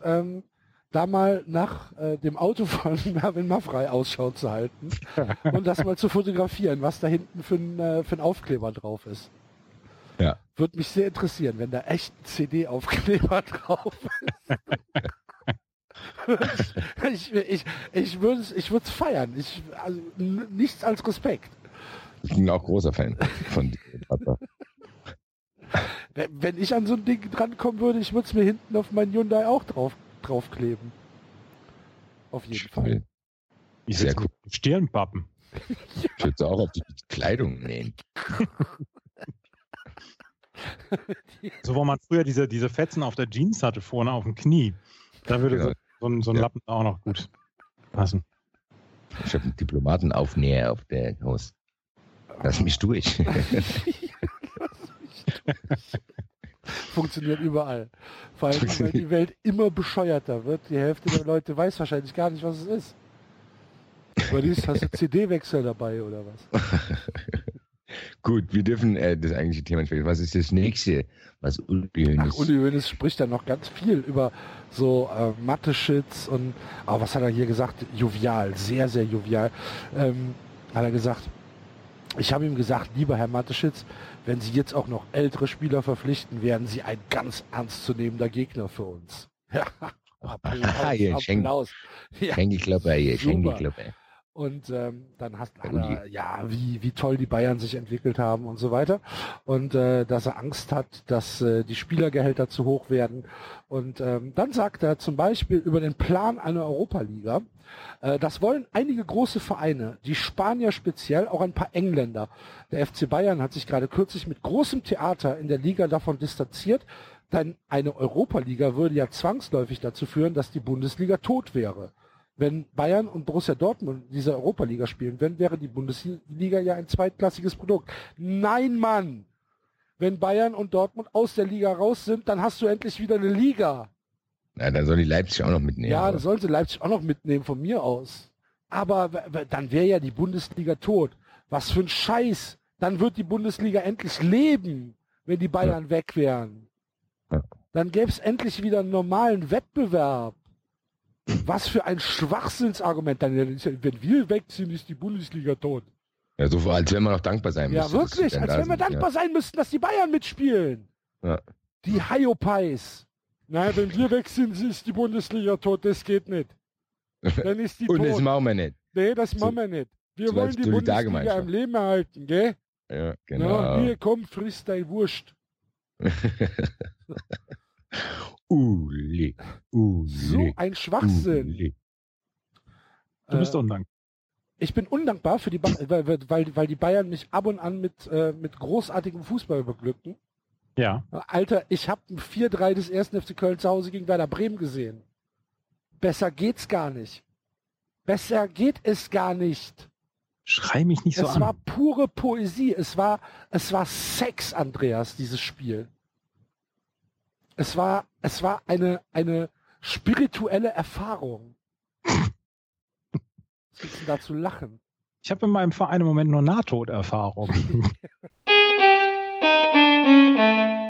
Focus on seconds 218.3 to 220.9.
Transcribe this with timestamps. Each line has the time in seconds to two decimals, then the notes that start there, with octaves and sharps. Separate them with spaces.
218.48 G#4
218.80 G4
219.42 D#4
219.74 D4
220.05 C#4
220.38 A3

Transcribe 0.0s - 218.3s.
ähm, da mal nach äh, dem Auto von Mervin Maffrey Ausschau zu halten und das mal zu fotografieren, was da hinten für ein, äh, für ein Aufkleber drauf ist. Ja. Würde mich sehr interessieren, wenn da echt ein CD-Aufkleber drauf ist. ich ich, ich würde es ich feiern. Ich, also, nichts als Respekt. Ich bin auch großer Fan von Vater. Wenn ich an so ein Ding drankommen würde, ich würde es mir hinten auf meinen Hyundai auch drauf draufkleben. Auf jeden Fall. Ich Sehr cool. Stirnpappen. Ich würde auch auf die Kleidung nähen. So wo man früher diese, diese Fetzen auf der Jeans hatte, vorne auf dem Knie. Da würde Ja. so, so ein, so ein Ja. Lappen auch noch gut passen. Ich habe einen Diplomatenaufnäher auf der Haus. Lass mich durch. Funktioniert überall. Vor allem, weil die Welt immer bescheuerter wird. Die Hälfte der Leute weiß wahrscheinlich gar nicht, was es ist. Überliest, hast du CD-Wechsel dabei oder was? Gut, wir dürfen äh, das eigentliche Thema vergessen. Was ist das nächste? Was Hoeneß- Uli Hoeneß spricht da noch ganz viel über so äh, Mathe-Shits und, aber was hat er hier gesagt? Jovial, sehr, sehr jovial. Ähm, hat er gesagt, ich habe ihm gesagt, lieber Herr Mateschitz, wenn Sie jetzt auch noch ältere Spieler verpflichten, werden Sie ein ganz ernstzunehmender Gegner für uns. Ja, Applaus, Aha, hier, Schenk-. Ja. Schenkelklopper hier, Super. Schenkelklopper. Und ähm, dann hast hat Uli. er, ja, wie, wie toll die Bayern sich entwickelt haben und so weiter. Und äh, dass er Angst hat, dass äh, die Spielergehälter zu hoch werden. Und ähm, dann sagt er zum Beispiel über den Plan einer Europaliga, äh, das wollen einige große Vereine, die Spanier speziell, auch ein paar Engländer. Der FC Bayern hat sich gerade kürzlich mit großem Theater in der Liga davon distanziert, denn eine Europaliga würde ja zwangsläufig dazu führen, dass die Bundesliga tot wäre. Wenn Bayern und Borussia Dortmund diese Europaliga spielen würden, wäre die Bundesliga ja ein zweitklassiges Produkt. Nein, Mann! Wenn Bayern und Dortmund aus der Liga raus sind, dann hast du endlich wieder eine Liga. Na, dann soll die Leipzig auch noch mitnehmen. Ja, sollen sie Leipzig auch noch mitnehmen von mir aus. Aber dann wäre ja die Bundesliga tot. Was für ein Scheiß. Dann wird die Bundesliga endlich leben, wenn die Bayern weg wären. Ja. Dann gäbe es endlich wieder einen normalen Wettbewerb. Was für ein Schwachsinnsargument. Dann, ja- wenn wir wegziehen, ist die Bundesliga tot. ja, so als wenn man noch dankbar sein Ja, müsste, dass sie wirklich. Als wenn wir sind, dankbar sein müssten, dass die Bayern mitspielen. Ja. Die Hyopies. Na, wenn wir weg sind, ist die Bundesliga tot. Das geht nicht. Dann ist die Und das tot. machen wir nicht. Nee, das machen wir nicht. Wir so wollen die Bundesliga am Leben erhalten, gell? Ja, Genau. genau. hier, komm, friss dein Wurst. Uli, Uli, So ein Schwachsinn. Uli. Du bist Äh, undankbar. ich bin undankbar für die, ba weil, weil, weil die Bayern mich ab und an mit, äh, mit großartigem Fußball beglücken. Ja. Alter, ich habe ein 4-3 des ersten FC Köln zu Hause gegen Werder Bremen gesehen. Besser geht's gar nicht. Besser geht es gar nicht. Schrei mich nicht so es an. war pure Poesie. Es war, es war Sex, Andreas, dieses Spiel. Es war, es war eine, eine spirituelle Erfahrung. Was gibt's denn da zu lachen? Ich habe in meinem Verein im Moment nur Nahtoderfahrung.